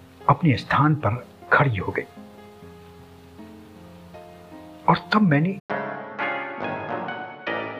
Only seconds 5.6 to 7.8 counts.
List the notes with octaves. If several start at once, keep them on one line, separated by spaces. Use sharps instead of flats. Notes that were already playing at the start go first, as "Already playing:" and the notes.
G#2 C#3 G#3 A3
C#4 D4 F4 G4 G#4 C#5
G1 A2 D#3 G#5
A#2 D3 F#3
F#5
A1 E3 E4 A#4 D5 D#5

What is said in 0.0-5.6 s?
अपने स्थान पर खड़ी हो गई। और तब मैंने